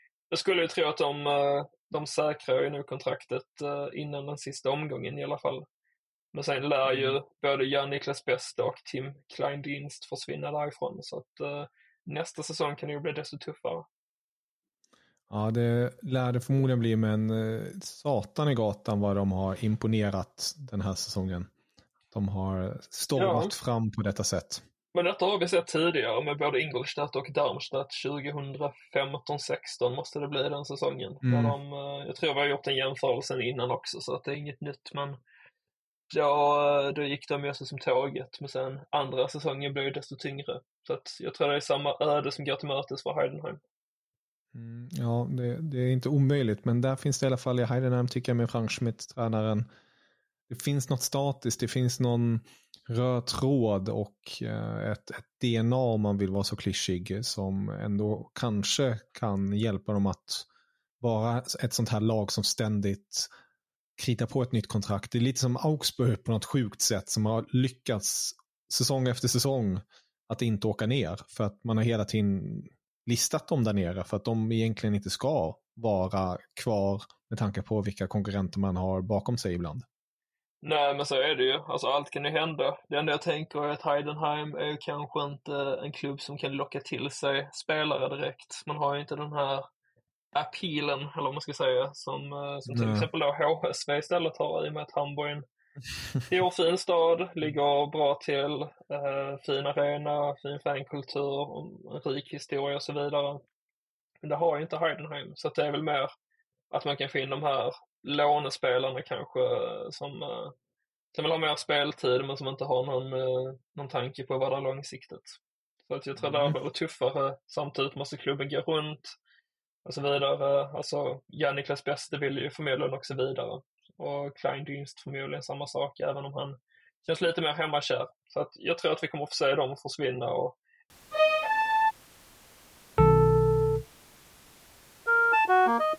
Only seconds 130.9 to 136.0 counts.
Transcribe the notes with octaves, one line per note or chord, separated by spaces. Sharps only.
D#5
A5
B1 D#3 A4
A#4
A5
F#4
A#3
D#5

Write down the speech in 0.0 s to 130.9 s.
jag skulle ju tro att de, de säkrar ju nu kontraktet innan den sista omgången i alla fall. Men sen lär ju mm. både Jan-Niklas Bäst och Tim Klein-Dinst försvinna därifrån. Så att eh, nästa säsong kan ju bli desto tuffare. Ja, det lär det förmodligen bli, men eh, satan i gatan vad de har imponerat den här säsongen. De har stormat ja. fram på detta sätt. Men detta har vi sett tidigare med både Ingolstadt och Darmstadt 2015-16 måste det bli den säsongen. Mm. De, eh, jag tror vi har gjort den jämförelsen innan också så att det är inget nytt men Ja, då gick de ju som tåget, men sen andra säsongen blev desto tyngre. Så att jag tror det är samma öde som går till mötes för Heidenheim. Mm, ja, det, det, är inte omöjligt, men där finns det i alla fall i Heidenheim, tycker jag, med Frank Schmidt, tränaren. Det finns något statiskt, det finns någon röd tråd och eh, ett, ett DNA om man vill vara så klyschig som ändå kanske kan hjälpa dem att vara ett sånt här lag som ständigt kritar på ett nytt kontrakt. Det är lite som Augsburg på något sjukt sätt som har lyckats säsong efter säsong att inte åka ner. För att man har hela tiden listat dem där nere för att de egentligen inte ska vara kvar med tanke på vilka konkurrenter man har bakom sig ibland. Nej, men så är det ju. Alltså allt kan ju hända. Det enda jag tänker är att Heidenheim är kanske inte en klubb som kan locka till sig spelare direkt. Man har ju inte den här appealen, eller vad man ska säga, som, eh, som till exempel då HSV istället har i och med att Hamburg är en fin stad, ligger bra till, eh, fin arena, fin fankultur, en rik historia och så vidare. Men det har ju inte Heidenheim, så det är väl mer att man kan få in de här lånespelarna kanske eh, som, eh, som vill ha mer speltid men som inte har någon, eh, någon tanke på vad det är långsiktigt. Så att jag tror Mm. det blir tuffare. Samtidigt måste klubben gå runt och så vidare. Alltså, Janniklas Bäste vill ju förmodligen också vidare. Och Kleindienst förmodligen samma sak, även om han känns lite mer hemmakär. Så att jag tror att vi kommer att få se dem försvinna och